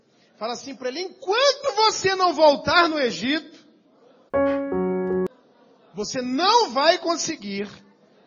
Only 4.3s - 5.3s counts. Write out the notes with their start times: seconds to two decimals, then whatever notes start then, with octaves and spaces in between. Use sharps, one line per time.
4.34 C#4 C#5
4.72 F#3
5.10 F#3